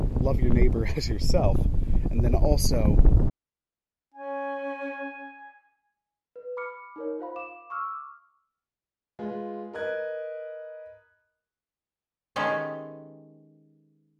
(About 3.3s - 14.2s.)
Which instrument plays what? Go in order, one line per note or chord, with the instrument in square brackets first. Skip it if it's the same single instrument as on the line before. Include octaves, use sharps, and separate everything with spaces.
[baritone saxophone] C#4 [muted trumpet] G#5
[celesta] B4
B5 D6 F6 C#7
D#4 A#4 C#5
F4 C5 F5 B5
F5 D6 E7
C#6 D6 E6 F6
[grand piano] G#3 F4 B4
A#4 B4 D#5 F#6 G#6
[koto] D#3 G#3 B3 C#4 G4 A4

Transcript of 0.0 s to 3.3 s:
love your neighbor as yourself, and then also